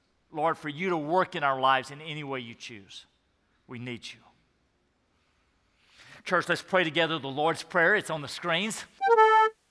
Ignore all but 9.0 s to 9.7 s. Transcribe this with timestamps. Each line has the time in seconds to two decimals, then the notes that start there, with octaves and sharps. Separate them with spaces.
9.01 G5
9.09 A#4
9.16 A4